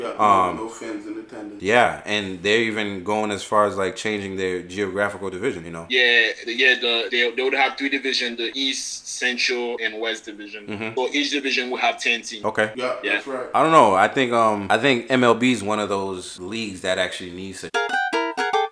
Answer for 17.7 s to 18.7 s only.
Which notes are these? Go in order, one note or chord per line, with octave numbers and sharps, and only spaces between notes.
G#4 A#4 F5
F#5 G5
E4 A#4
G#4 A#4 F#5
G#4 A4 G5 D6